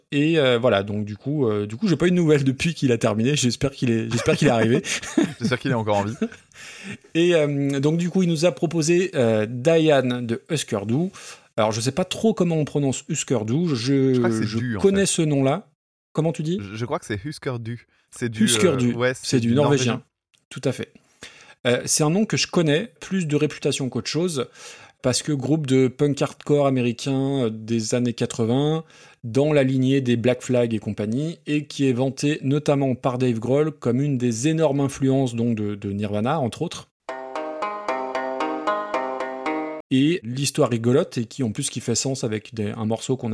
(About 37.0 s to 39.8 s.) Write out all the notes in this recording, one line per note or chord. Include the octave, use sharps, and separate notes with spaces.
C3
D#3
G#3
C3
C3
D#3
G#3
C3
C3
D#3